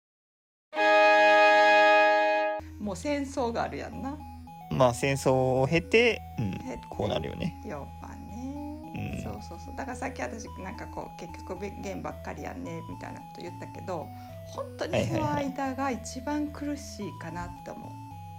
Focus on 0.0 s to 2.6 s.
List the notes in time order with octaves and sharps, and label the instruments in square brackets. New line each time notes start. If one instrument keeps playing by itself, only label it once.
[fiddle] D#4 G#4